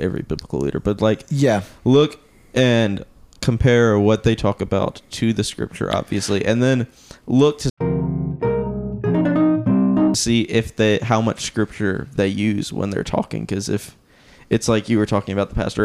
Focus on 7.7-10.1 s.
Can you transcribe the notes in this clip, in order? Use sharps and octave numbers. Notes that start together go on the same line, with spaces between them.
D2 C3 F3 A#4
C2 A#2 G#3 A#4
A#2 F3 C4 G#4
D#4
D4
D#4
A#2 G3 C4
D#4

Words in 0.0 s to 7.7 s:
every biblical leader, but like yeah. look and compare what they talk about to the scripture obviously and then look to